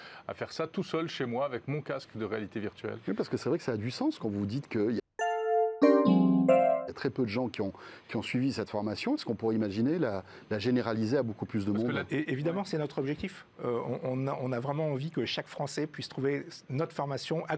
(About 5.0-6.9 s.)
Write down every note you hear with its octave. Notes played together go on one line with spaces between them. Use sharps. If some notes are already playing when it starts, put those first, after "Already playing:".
A4 F5
C#4 D4 G4 A#4 D5 C6
E3 F#3 G#3 C4
C5 D5 E5 F5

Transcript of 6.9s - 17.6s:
a très peu de gens qui ont, qui ont suivi cette formation. Est-ce qu'on pourrait imaginer la, généraliser à beaucoup plus de monde? Et Évidemment, c'est notre objectif. Euh, on, a, on, a, vraiment envie que chaque Français puisse trouver notre formation à